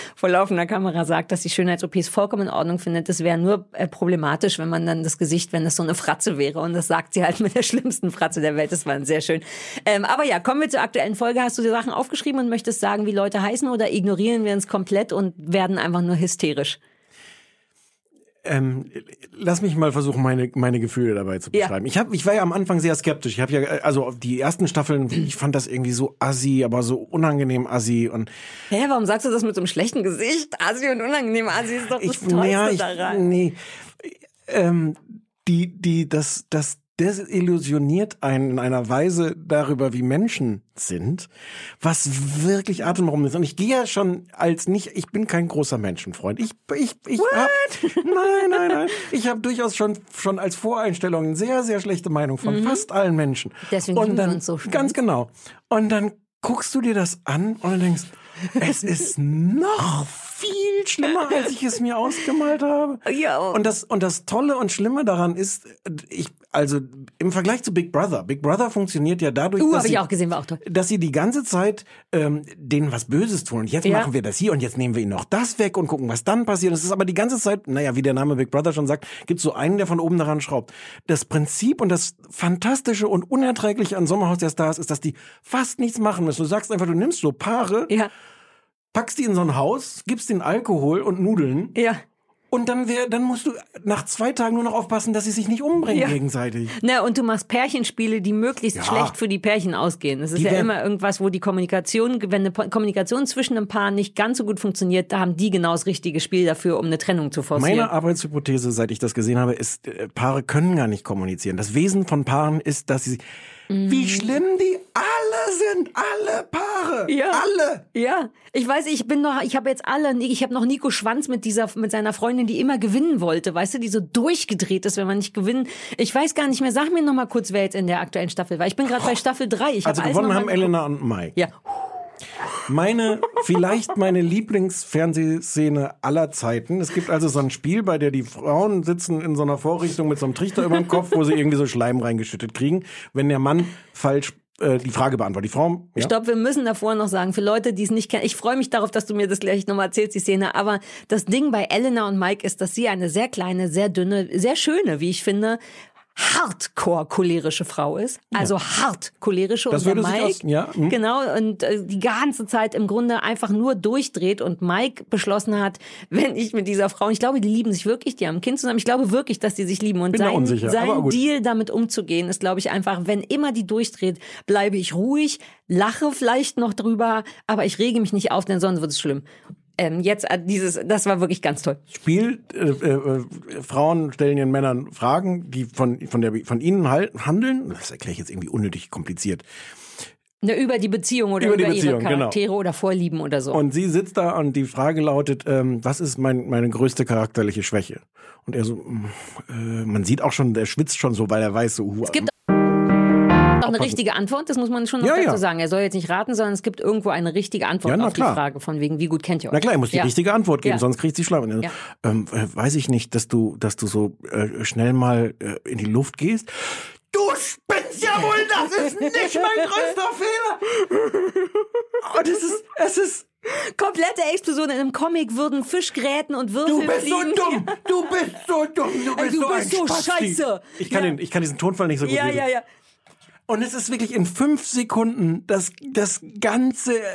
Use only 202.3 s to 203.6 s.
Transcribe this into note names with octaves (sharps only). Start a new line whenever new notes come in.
D#3 G3 G4
D#3
D#3 G3 G4
D#3
D#2 F3 F4